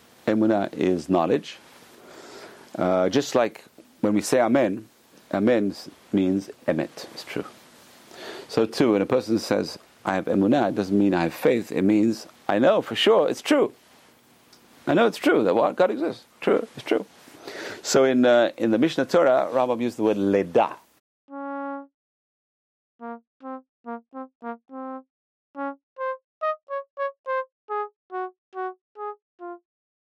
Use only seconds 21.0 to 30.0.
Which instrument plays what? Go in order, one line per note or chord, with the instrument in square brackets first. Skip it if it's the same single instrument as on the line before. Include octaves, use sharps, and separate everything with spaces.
[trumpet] C#4
A#3
C4
A#3
C4
A#3
C4
C#4
C5
D#5
C#5
C#5
C5
G#4
F#4
F#4
G#4
F4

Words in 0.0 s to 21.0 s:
Emunah is knowledge. Uh, just like when we say Amen, Amen means emet. It's true. So too, when a person says, I have emunah, it doesn't mean I have faith. It means I know for sure it's true. I know it's true that what God exists. True, it's true. So in uh, in the Mishnah Torah, Rambam used the word leda,